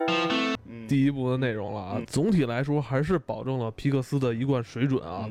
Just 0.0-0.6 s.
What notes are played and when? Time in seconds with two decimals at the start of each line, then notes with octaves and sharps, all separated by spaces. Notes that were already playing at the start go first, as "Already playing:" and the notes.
Already playing: E4 B4 E5 G5
0.08 F3
0.30 A3 C4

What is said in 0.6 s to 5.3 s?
第一部的内容了啊。总体来说，还是保证了皮克斯的一贯水准啊。